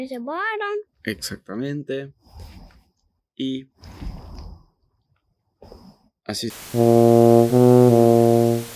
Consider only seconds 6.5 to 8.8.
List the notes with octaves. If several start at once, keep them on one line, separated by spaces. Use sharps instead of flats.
A#2
B2
A#2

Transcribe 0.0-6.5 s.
y se apagaron. exactamente. Y así